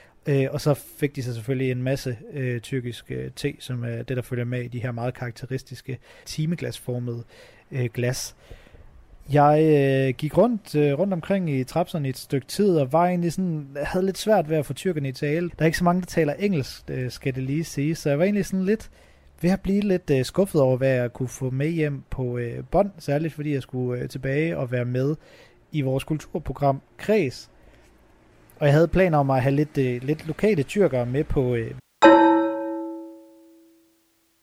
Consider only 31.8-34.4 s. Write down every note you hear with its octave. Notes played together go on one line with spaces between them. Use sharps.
E4 C#5 A5 E6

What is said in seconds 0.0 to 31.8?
Øh, og så fik de så selvfølgelig en masse øh, tyrkisk øh, te, som er det, der følger med i de her meget karakteristiske timeglasformede øh, glas. Jeg øh, gik rundt øh, rundt omkring i Trapserne et stykke tid, og var egentlig sådan, havde lidt svært ved at få tyrkerne i tale. Der er ikke så mange, der taler engelsk, øh, skal det lige sige, så jeg var egentlig sådan lidt ved at blive lidt øh, skuffet over, hvad jeg kunne få med hjem på øh, bånd, særligt fordi jeg skulle øh, tilbage og være med i vores kulturprogram Kreds. Og jeg havde planer om at have lidt, øh, lidt lokale tyrkere med på, øh,